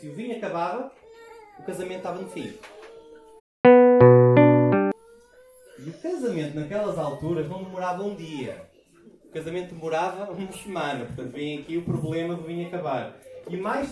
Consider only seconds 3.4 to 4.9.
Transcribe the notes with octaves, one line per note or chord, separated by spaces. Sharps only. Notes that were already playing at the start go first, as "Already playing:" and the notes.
B3
B2
D4
G3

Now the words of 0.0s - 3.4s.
Se o vinho acabava, o casamento estava no fim.